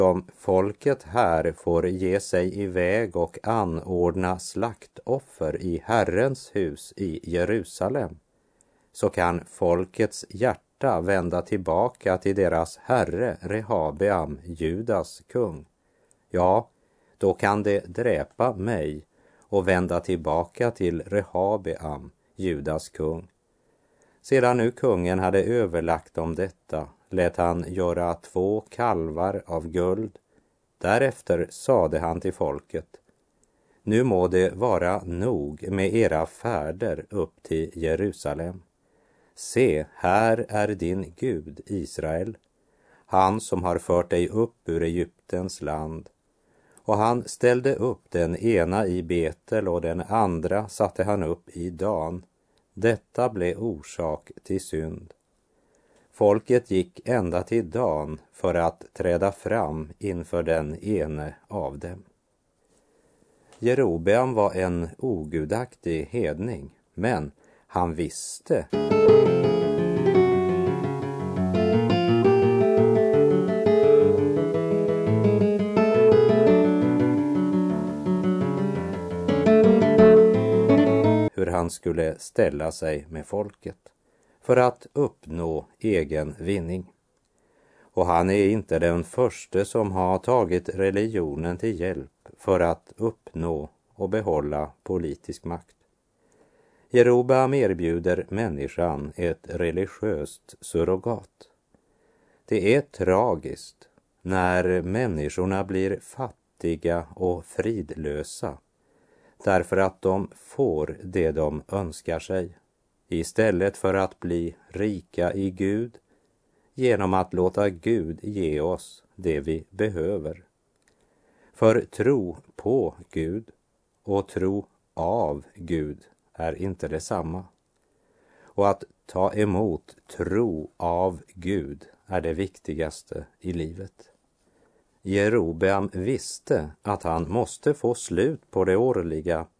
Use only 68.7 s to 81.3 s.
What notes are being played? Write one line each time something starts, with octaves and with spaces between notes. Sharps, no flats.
D2 G#4
G#3 A4
C3 G#4
F3 A4
D2 G#4
D2
F3
C3
G4
F#2 F#4
F#2
F3
C#3
C#3
C#3
F#2
F#2
A3 F4
A#2
F3 F4
A#2
A#2 G4
A#2
A3
A#2
A3
D3
F#3
A3
A3 G#4
D3
G2
D3
E3
E3
G#3
E3
A2
G#3
G#3
G#3
A3 A4
B2
B2 G#4
A3
F#3 D4
F#3
B2
B2
C#3
F#3
F#3
D2
D2
F#3
F#3
C#3
G3
F2
F2
F2
D3 C#4
D3 A3
G3 A#3
D3 A3
F#3 A3
A3
A2 C4
F#3
A3 C#4
D4
A2 C#4
A2 D#4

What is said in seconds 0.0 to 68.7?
om folket här får ge sig iväg och anordna slaktoffer i Herrens hus i Jerusalem, så kan folkets hjärta vända tillbaka till deras herre Rehabeam, Judas kung. Ja, då kan det dräpa mig och vända tillbaka till Rehabeam, Judas kung. Sedan nu kungen hade överlagt om detta lät han göra två kalvar av guld. Därefter sade han till folket, nu må det vara nog med era färder upp till Jerusalem. Se, här är din Gud, Israel, han som har fört dig upp ur Egyptens land. Och han ställde upp den ena i Betel och den andra satte han upp i Dan. Detta blev orsak till synd. Folket gick ända till Dan för att träda fram inför den ene av dem. Jerobeam var en ogudaktig hedning, men han visste